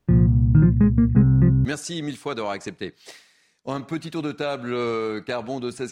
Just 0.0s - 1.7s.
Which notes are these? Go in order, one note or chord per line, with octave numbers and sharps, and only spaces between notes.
C2 A#2 F3
D#3
F3
G#3
A#3
C2 C3 G#3
F3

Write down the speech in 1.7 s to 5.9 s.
Merci mille fois d'avoir accepté. Un petit tour de table, euh, Carbon de 16.